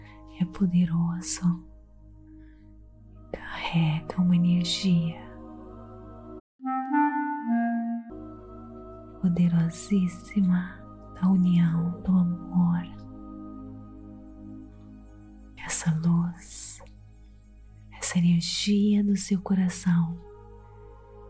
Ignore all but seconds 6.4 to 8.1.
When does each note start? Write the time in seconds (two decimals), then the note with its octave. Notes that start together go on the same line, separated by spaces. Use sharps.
6.62 C4
6.89 D4
7.42 A#3